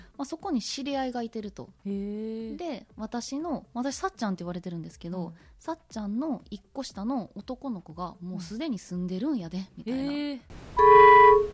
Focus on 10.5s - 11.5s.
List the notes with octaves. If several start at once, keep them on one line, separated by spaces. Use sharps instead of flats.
G#4 A4 B5 C#6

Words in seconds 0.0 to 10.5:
あ、そこに知り合いがいてると。で私の私さっちゃんって言われてるんですけど、うん。さっちゃんの一個下の男の子がもうすでに住んでるんやでみたいな、えー。